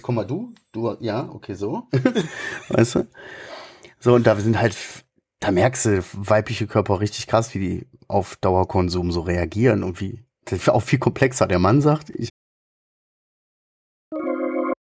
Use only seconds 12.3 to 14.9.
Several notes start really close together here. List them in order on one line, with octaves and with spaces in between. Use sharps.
D#4 C#5 F4 C4 C5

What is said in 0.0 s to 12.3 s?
komm mal du, du, ja, okay, so. weißt du? So, und da sind halt, da merkst du weibliche Körper richtig krass, wie die auf Dauerkonsum so reagieren und wie, das ist auch viel komplexer. Der Mann sagt, ich